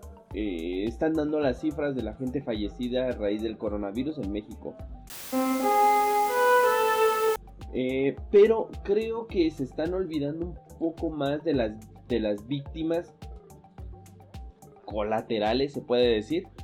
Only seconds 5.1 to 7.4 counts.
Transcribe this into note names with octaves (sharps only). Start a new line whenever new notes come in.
C4
G#4
B4
A4